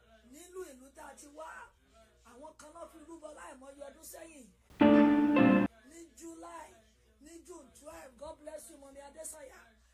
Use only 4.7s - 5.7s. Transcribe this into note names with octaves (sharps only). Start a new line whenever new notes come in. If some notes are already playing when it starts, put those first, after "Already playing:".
A3 D4 D#4 A4 D5
A#2 G3 C4 F4 C5